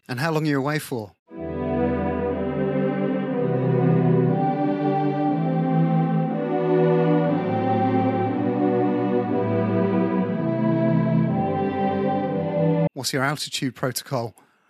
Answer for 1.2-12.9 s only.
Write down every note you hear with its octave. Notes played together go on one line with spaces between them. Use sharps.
E2 D3 G3 B3 E4
D3 G3 C4
C3 E3 G3 B3 F#4
D3 G3 D4 G4
E3 A3 C4 G4
E3 B3 D4 F#4
A2 F#3 C4 G4
B2 G3 B3 D4 F#4
A2 F#3 B3 E4 G4
C3 E3 A3 E4
G2 D3 G3 C4 G4
E3 B3 D4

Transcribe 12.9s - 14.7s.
What's your altitude protocol?